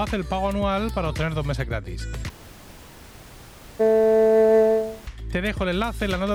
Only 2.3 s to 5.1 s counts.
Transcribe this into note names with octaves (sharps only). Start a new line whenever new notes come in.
A3